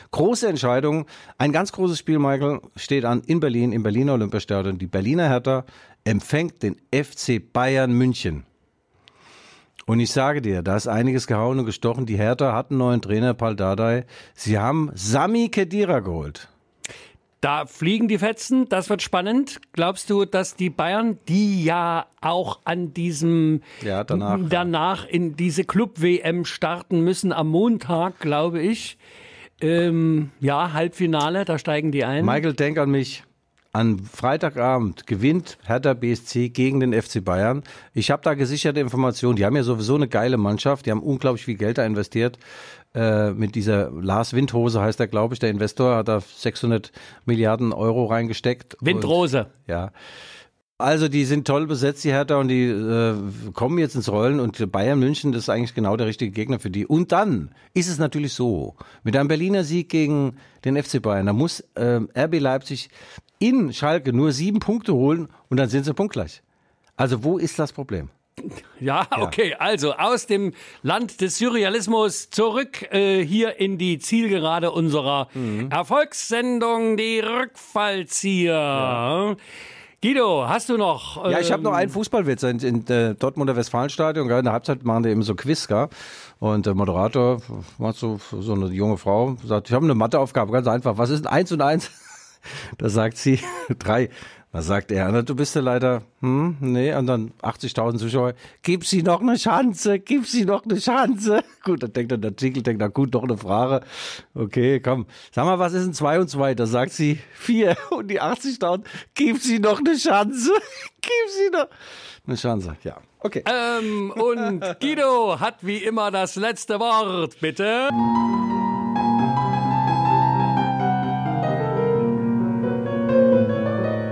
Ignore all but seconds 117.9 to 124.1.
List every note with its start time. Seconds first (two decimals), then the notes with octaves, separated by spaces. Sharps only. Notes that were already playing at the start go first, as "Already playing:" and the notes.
Already playing: A#2 G#5
117.99 A#5
118.04 A#2
118.15 B5
118.28 G3
118.33 B5
118.50 G3 A#5
118.73 A#2
118.96 A#2 G#5
119.19 C3 G#5
119.37 B5
119.42 G3
119.53 G#5
119.65 C3
119.71 A5
119.87 E3 G#5
120.05 A5
120.10 C3
120.22 A#5
120.34 G3
120.40 G#5
120.57 C3 G5
120.80 G3 F#5
121.03 C3 F#5
121.25 D#3 F5
121.43 D#5
121.48 C3
121.60 A4
121.71 G3
121.77 A#4
121.95 A#2
122.17 A#2
122.40 F#3
122.63 F#3 B4
122.86 A#2 C#5
123.09 A#2 C5
123.32 A2 B4
123.49 C#5
123.55 A2
123.66 D5
123.78 F#3
123.84 D#5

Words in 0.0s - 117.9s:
Große Entscheidung. Ein ganz großes Spiel, Michael, steht an in Berlin, im Berliner Olympiastadion. Die Berliner Hertha empfängt den FC Bayern München. Und ich sage dir, da ist einiges gehauen und gestochen. Die Hertha hat einen neuen Trainer, Paul Dardai. Sie haben Sami Kedira geholt. Da fliegen die Fetzen, das wird spannend. Glaubst du, dass die Bayern, die ja auch an diesem ja, danach, danach in diese Club-WM starten müssen, am Montag, glaube ich, ähm, ja, Halbfinale, da steigen die ein. Michael, denk an mich. An Freitagabend gewinnt Hertha BSC gegen den FC Bayern. Ich habe da gesicherte Informationen. Die haben ja sowieso eine geile Mannschaft. Die haben unglaublich viel Geld da investiert. Äh, mit dieser Lars Windhose heißt er, glaube ich. Der Investor hat da 600 Milliarden Euro reingesteckt. Windrose. Und, ja. Also die sind toll besetzt, die Hertha, und die äh, kommen jetzt ins Rollen und Bayern München, das ist eigentlich genau der richtige Gegner für die. Und dann ist es natürlich so, mit einem Berliner Sieg gegen den FC Bayern, da muss äh, RB Leipzig in Schalke nur sieben Punkte holen und dann sind sie punktgleich. Also wo ist das Problem? Ja, okay. Also aus dem Land des Surrealismus zurück äh, hier in die Zielgerade unserer mhm. Erfolgssendung, die Rückfallzieher. Ja. Guido, hast du noch? Ähm ja, ich habe noch einen Fußballwitz in, in äh, Dortmunder Westfalenstadion. In der Halbzeit machen die eben so Quiz, gell? Und der Moderator, macht so, so eine junge Frau, sagt, ich habe eine Matheaufgabe, ganz einfach. Was ist ein Eins und Eins? Da sagt sie drei. Da sagt er, du bist ja leider, hm, nee, und dann 80.000 Zuschauer, gib sie noch eine Chance, gib sie noch eine Chance. Gut, dann denkt er, der Artikel denkt, na gut, noch eine Frage. Okay, komm, sag mal, was ist ein 2 und 2? Da sagt sie vier und die 80.000, gib sie noch eine Chance, gib sie noch eine Chance, ja. Okay. Ähm, und Guido hat wie immer das letzte Wort, bitte.